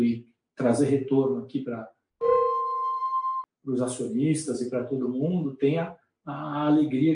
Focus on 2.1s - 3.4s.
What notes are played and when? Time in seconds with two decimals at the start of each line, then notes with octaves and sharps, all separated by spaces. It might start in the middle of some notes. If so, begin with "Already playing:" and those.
2.21 A#4 B4 C6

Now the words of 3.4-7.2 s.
os acionistas e para todo mundo, tem a, a, alegria